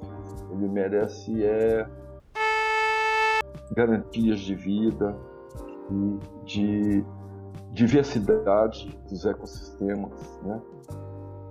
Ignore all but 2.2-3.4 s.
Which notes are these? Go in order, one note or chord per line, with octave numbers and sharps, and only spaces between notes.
A4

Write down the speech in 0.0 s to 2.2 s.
Ele merece é